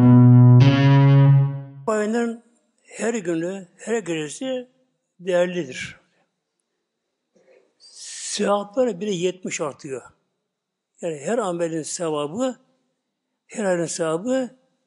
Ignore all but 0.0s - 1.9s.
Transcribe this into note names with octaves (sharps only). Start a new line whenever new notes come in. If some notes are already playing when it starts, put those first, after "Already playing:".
Already playing: B2
C#3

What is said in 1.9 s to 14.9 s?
ayının her günü, her gecesi değerlidir. Sevapları bile 70 artıyor. Yani her amelin sevabı, her amelin sevabı